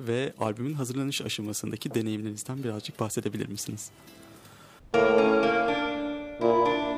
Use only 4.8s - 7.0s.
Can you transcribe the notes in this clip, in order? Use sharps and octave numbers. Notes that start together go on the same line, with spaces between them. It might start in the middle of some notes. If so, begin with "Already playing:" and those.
A2 A#3
C#4
A#3
D4
A#2 E4
D4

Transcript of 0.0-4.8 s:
ve albümün hazırlanış aşamasındaki deneyimlerinizden birazcık bahsedebilir misiniz?